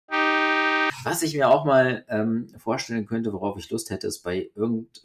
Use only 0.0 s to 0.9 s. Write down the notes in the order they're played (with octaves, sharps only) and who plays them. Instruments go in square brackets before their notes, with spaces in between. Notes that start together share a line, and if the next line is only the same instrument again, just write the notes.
[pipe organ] D#4 G4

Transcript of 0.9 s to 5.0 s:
Was ich mir auch mal ähm, vorstellen könnte, worauf ich Lust hätte, ist bei irgend